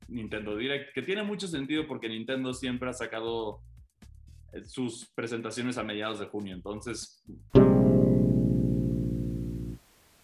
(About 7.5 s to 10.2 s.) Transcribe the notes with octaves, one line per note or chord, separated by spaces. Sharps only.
A#1 C3 G3 G#3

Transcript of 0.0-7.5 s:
Nintendo Direct, que tiene mucho sentido porque Nintendo siempre ha sacado sus presentaciones a mediados de junio, entonces